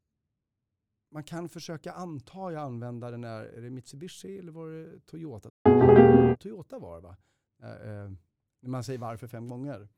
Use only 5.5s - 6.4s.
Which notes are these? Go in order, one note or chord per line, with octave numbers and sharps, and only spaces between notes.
B2 G#4
E1 G4
G#4
A#3 G4
A#3